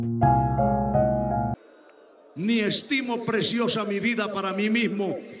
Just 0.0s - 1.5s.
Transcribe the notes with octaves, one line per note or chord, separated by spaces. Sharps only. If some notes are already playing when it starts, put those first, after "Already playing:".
Already playing: A#2
C2 F5 G#5
G#3 C#5 F5
C2 D#5 F#5
A#2 F5 G#5